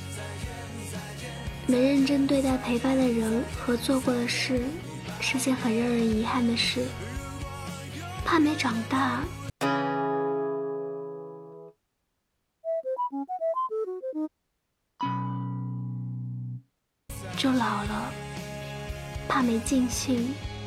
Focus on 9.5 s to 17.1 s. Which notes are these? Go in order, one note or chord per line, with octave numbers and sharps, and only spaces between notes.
C#3 E3 C#4 E4 G#4
E5
C5
B5
C#4
F#5
E5
C6
A4
F#4
C5
D#4
B1 C#4 B5